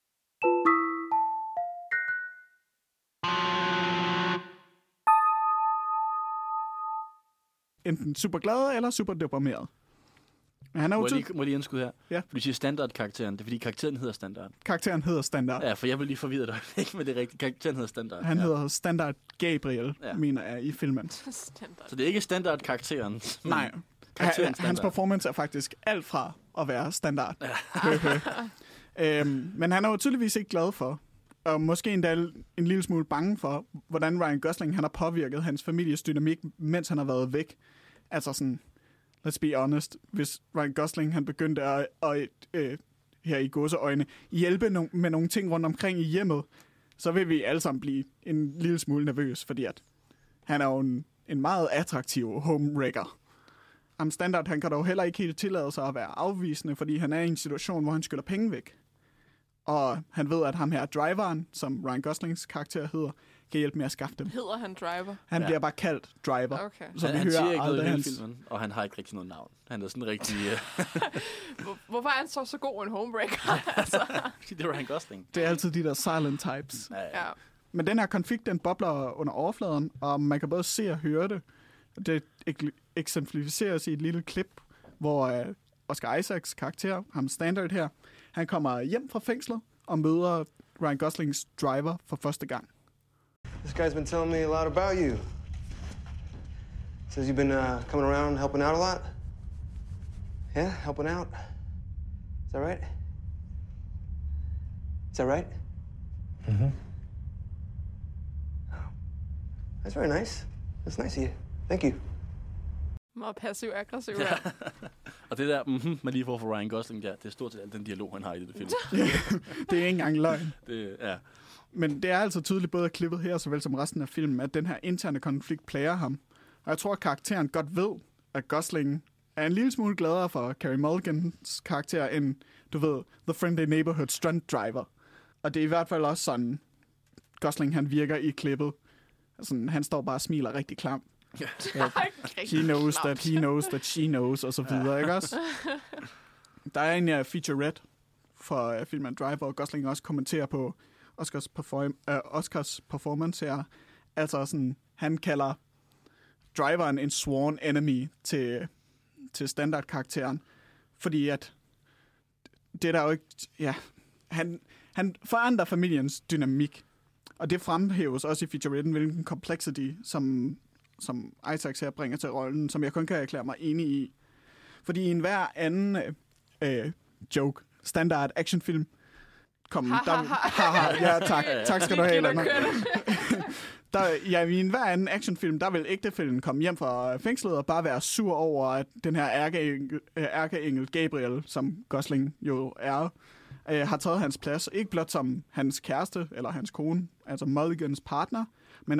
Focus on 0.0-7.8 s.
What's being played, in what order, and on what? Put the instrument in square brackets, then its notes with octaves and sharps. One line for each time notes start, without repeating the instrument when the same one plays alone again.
[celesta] F4 B4 A5 E7
E4 C#6 D#6 E6 B6
A5
F5
F#6 G6 A#6 C7
F#6
[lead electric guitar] F3 F#3
[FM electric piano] A5 D#6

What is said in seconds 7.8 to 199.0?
enten super glade eller super deprimerede. Men han er Må jeg lige, må jeg lige indskyde her? Ja. Du siger standard-karakteren. Det er fordi, karakteren hedder standard. Karakteren hedder Standard. Ja, for jeg vil lige forvirre dig ikke med det rigtige. Karakteren hedder standard. Han ja. hedder Standard Gabriel, Ja. mener jeg, i filmen. Standard. Så det er ikke standard-karakteren. Nej. Karakteren Han, standard. hans performance er faktisk alt fra at være standard. Ja. øhm, men han er jo tydeligvis ikke glad for, og måske endda en lille smule bange for, hvordan Ryan Gosling han har påvirket hans families dynamik, mens han har været væk. Altså sådan, let's be honest, hvis Ryan Gosling han begyndte at, at øh, her i godseøjne, hjælpe no- med nogle ting rundt omkring i hjemmet, så vil vi alle sammen blive en lille smule nervøs, fordi at han er jo en, en meget attraktiv homewrecker. Am standard, han kan dog heller ikke helt tillade sig at være afvisende, fordi han er i en situation, hvor han skylder penge væk. Og han ved, at ham her driveren, som Ryan Goslings karakter hedder, kan hjælpe med at skaffe dem. Hedder han Driver? Han Ja. bliver bare kaldt Driver. Okay. Så han, vi han hører siger ikke noget hans... filmen, og han har ikke rigtig noget navn. Han er sådan rigtig... Uh, Hvor, hvorfor er han så så god en homebreaker? altså, det var Ryan Gosling. Det er altid de der silent types. Ja, ja. ja. Men den her konflikt, den bobler under overfladen, og man kan både se og høre det. Det ek- eksemplificeres i et lille klip, hvor uh, Oscar Isaacs karakter, ham standard her, han kommer hjem fra fængslet og møder Ryan Goslings driver for første gang. This guy's been telling me a lot about you. Says you've been uh, coming around helping out a lot. Yeah, helping out. Is that right? Is that right? Mm-hmm. Oh, that's very nice. That's nice of you. Thank you. Meget passiv-aggressiv. Ja. Og det der, mm-hmm, man lige får fra Ryan Gosling der, det er stort set al den dialog, han har i det film. Det er ikke engang løgn. Det, ja. Men det er altså tydeligt både af klippet her, såvel som resten af filmen, at den her interne konflikt plager ham. Og jeg tror, at karakteren godt ved, at Gosling er en lille smule gladere for Carey Mulligans karakter, end, du ved, The Friendly Neighborhood Stunt Driver. Og det er i hvert fald også sådan, Gosling han virker i klippet. Altså, han står bare og smiler rigtig klam. He knows that he knows that she knows, og så videre, ikke også? Der er en uh, featurette for uh, filmen Driver, og Gosling også kommenterer på Oscars, perform, uh, Oscars performance her. Altså sådan, han kalder driveren en sworn enemy til, til standardkarakteren, fordi at det er der jo ikke, ja, han, han forandrer familiens dynamik, og det fremhæves også i featuretten, hvilken complexity, som, som Isaacs her bringer til rollen, som jeg kun kan erklære mig enig i. Fordi i enhver anden øh, øh, joke, standard actionfilm, kom, Ha, ha, der, ha. haha, ja, tak, tak skal du have, Lennart. der ja, i enhver anden actionfilm, der vil ægtefælden komme hjem fra fængslet og bare være sur over, at den her ærkeengel, øh, ærkeengel Gabriel, som Gosling jo er, øh, har taget hans plads. Ikke blot som hans kæreste eller hans kone, altså Mulligans partner, men